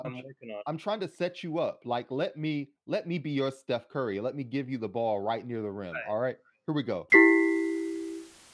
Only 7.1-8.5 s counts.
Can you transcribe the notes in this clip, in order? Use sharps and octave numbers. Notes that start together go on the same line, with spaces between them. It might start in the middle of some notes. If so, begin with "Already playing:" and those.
E4 G4 B6 C7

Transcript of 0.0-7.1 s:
I'm, I'm working on. I'm trying to set you up. Like, let me let me be your Steph Curry. Let me give you the ball right near the rim. Right. All right, here we go.